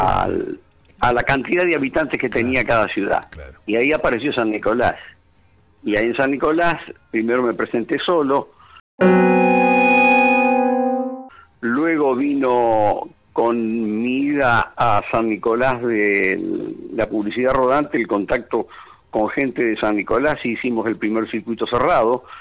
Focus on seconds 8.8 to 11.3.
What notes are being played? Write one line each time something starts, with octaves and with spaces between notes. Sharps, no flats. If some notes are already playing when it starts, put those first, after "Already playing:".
F#3 B3 C4 G#5